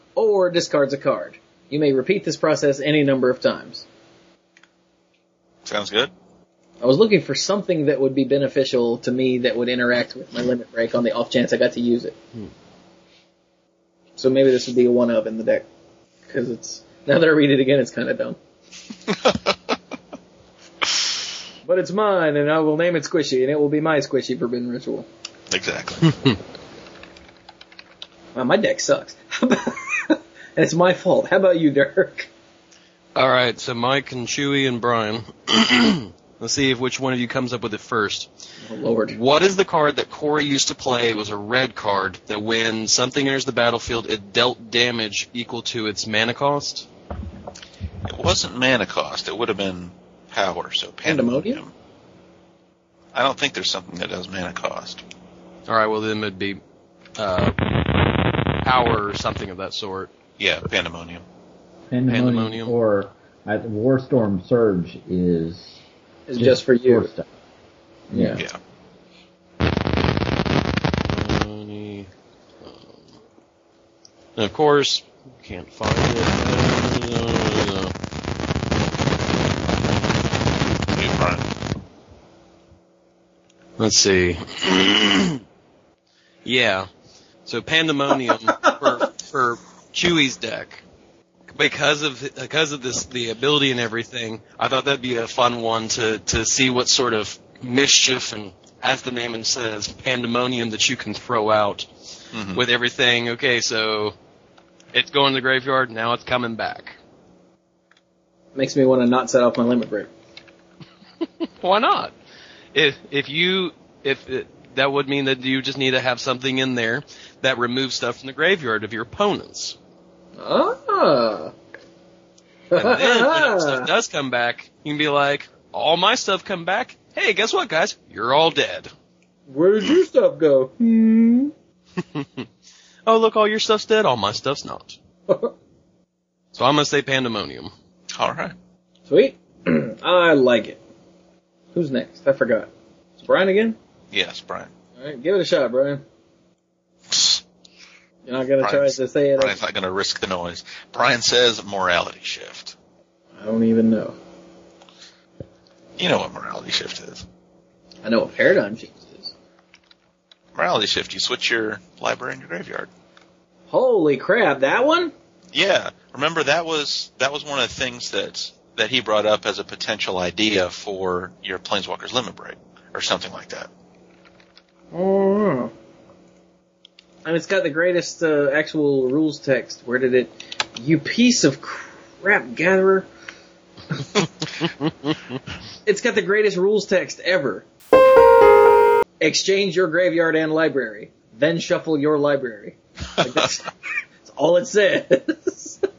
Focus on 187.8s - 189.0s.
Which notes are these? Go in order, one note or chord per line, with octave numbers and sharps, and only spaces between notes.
C5
A#4
G#4
A#4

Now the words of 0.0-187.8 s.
or discards a card. You may repeat this process any number of times. Sounds good. I was looking for something that would be beneficial to me that would interact with my limit break on the off chance I got to use it. Hmm. So maybe this would be a one of in the deck. Cause it's, now that I read it again, it's kinda dumb. But it's mine and I will name it Squishy and it will be my Squishy Forbidden Ritual. Exactly. Wow, my deck sucks. And it's my fault. How about you, Dirk? All right, so Mike and Chewy and Brian. Let's see if which one of you comes up with it first. Oh lord. What is the card that Corey used to play? It was a red card that when something enters the battlefield, it dealt damage equal to its mana cost. it wasn't mana cost. It would have been power. So Pandemonium? pandemonium. I don't think there's something that does mana cost. All right, well then it'd be uh, power or something of that sort. Yeah, pandemonium. Pandemonium, Pandemonium. or at Warstorm Surge is It's just for you. Yeah. Yeah. Um, and of course, can't find it. Hey, Brian. Let's see. yeah. So Pandemonium for for Chewy's deck. Because of because of this the ability and everything, I thought that'd be a fun one to to see what sort of mischief and as the name says, pandemonium that you can throw out Mhm. with everything. Okay, so it's going to the graveyard, now it's coming back. Makes me want to not set off my limit break. Why not? If if you if it, that would mean that you just need to have something in there that removes stuff from the graveyard of your opponents. Ah. And then when stuff does come back, you can be like, all my stuff come back. Hey, guess what, guys? You're all dead. Where did your stuff go? Hmm. oh, look, all your stuff's dead. All my stuff's not. So I'm gonna say pandemonium. All right. Sweet. I like it. Who's next? I forgot. It's Brian again? Yes, Brian. Alright, give it a shot, Brian. You're not gonna try to say it. Brian's not going to risk the noise. Brian says morality shift. I don't even know. You know what morality shift is. I know what paradigm shift is. Morality shift, you switch your library and your graveyard. Holy crap, that one? Yeah, remember that was that was one of the things that that he brought up as a potential idea for your Planeswalker's Limit Break or something like that. Oh. And it's got the greatest uh, actual rules text. Where did it? You piece of crap, gatherer. it's got the greatest rules text ever.